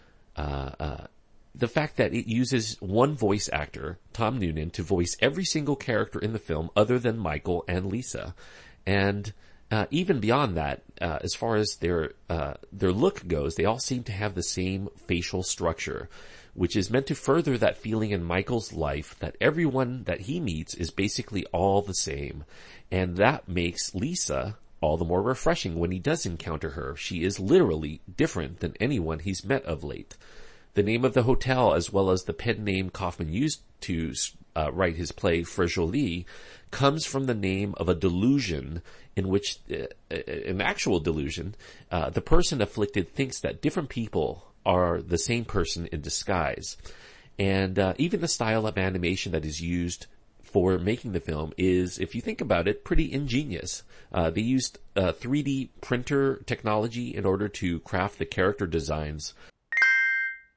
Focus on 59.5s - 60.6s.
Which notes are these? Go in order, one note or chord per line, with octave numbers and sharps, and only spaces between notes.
G6 A#6 C7